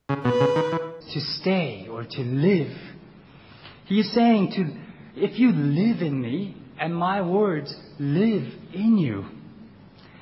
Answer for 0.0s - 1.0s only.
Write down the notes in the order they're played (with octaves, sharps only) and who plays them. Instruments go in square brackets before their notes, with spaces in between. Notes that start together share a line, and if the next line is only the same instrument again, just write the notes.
[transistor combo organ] C#3
[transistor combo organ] B2 [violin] B4
[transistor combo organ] C#3
D#3
E3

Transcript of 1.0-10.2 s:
to stay or to live. He is saying to, if you live in me and my words live in you.